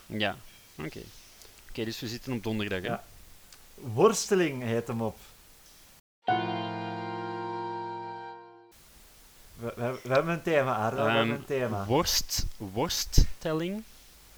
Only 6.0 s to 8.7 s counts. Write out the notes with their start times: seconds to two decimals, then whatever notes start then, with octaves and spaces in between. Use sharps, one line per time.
6.28 A2 F3 F4 A#4 F#5 G5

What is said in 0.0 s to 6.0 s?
Ja, oké. Oké, dus we zitten op donderdag, hè? Ja. Worsteling heet hem op.